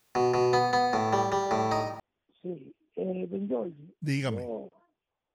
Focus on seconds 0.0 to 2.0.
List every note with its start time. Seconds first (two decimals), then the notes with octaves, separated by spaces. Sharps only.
0.15 B2
0.34 B2
0.53 B3
0.73 B3
0.93 A2
1.13 G3
1.32 G3
1.51 A2
1.72 D#4